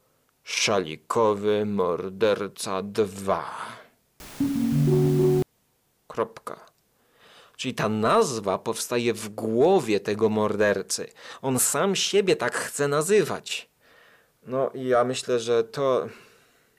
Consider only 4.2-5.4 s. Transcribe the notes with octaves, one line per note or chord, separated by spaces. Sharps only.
C#4
A#3
D3
F#4
C#4
F#4